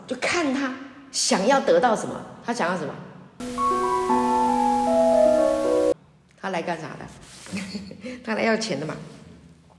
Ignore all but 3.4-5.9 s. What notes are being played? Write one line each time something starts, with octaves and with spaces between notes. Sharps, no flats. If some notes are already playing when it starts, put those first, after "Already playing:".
Already playing: B3
C#6
F#4
B5
B3 A5
B3 G#5
B3 E5
D#5
D#4
C#5
F#4 B4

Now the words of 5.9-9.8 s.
他来干啥的？他来要钱的嘛。